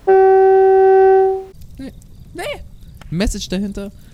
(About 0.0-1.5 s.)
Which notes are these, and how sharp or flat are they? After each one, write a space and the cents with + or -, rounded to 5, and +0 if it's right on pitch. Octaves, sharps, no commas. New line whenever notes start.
G4 -40